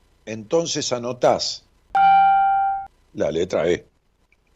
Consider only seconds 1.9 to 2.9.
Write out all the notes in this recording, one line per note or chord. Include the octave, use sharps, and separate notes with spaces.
G5 F6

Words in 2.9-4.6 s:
la letra E